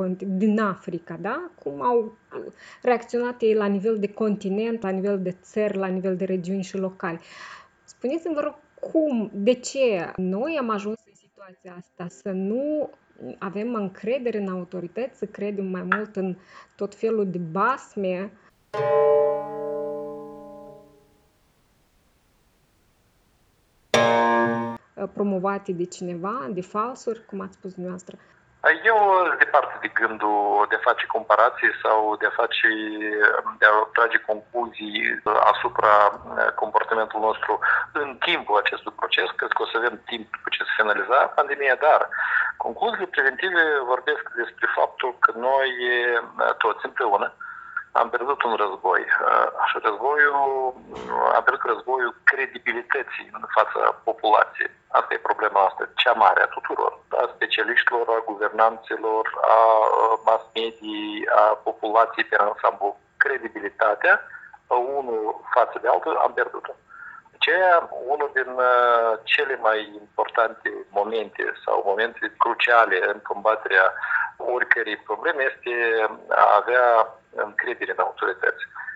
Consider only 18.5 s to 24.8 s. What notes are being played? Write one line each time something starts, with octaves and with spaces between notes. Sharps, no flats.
D3 G#3
A#2